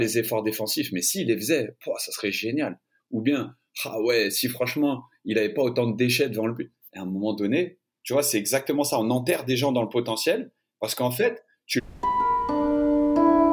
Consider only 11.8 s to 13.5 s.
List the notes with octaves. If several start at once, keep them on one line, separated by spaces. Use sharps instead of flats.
B5
A#4
D4
E4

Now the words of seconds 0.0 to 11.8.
les efforts défensifs, mais s'il les faisait, ça serait génial. Ou bien, ah ouais, si franchement, il avait pas autant de déchets devant but. à un moment donné, tu vois, c'est exactement ça. On enterre des gens dans le potentiel parce qu'en fait, tu